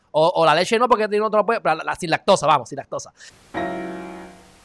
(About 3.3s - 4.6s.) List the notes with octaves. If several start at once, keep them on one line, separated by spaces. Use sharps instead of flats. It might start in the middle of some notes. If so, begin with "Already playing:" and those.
C#2 F#3 E4 F4 A#6